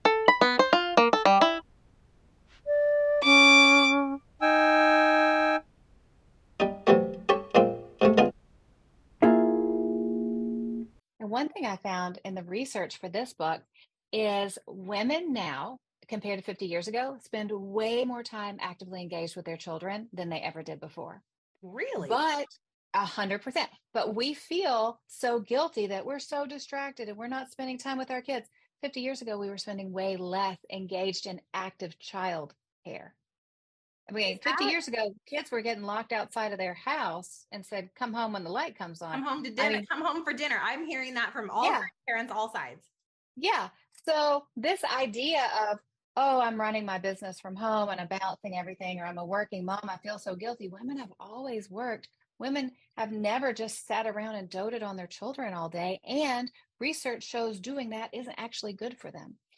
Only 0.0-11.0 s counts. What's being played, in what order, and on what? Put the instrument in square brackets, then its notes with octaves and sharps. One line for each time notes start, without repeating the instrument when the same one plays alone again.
[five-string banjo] A4
B5
B3
C5
F4
A#3
A4
G3
E4
[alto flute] D5
[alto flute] C#4 [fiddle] D6
[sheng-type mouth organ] D#4 G5 G#5 E6
[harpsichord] G3 D#4
C3 E3 F#3 G3 A3
G4 A4 C#5 E5
A#2 G#3 A#3 C4
G#2 C3 A3
D3 G#3 B3 D#4 F4 G#4
[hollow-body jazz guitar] A#3 E4 F4 G#4 E5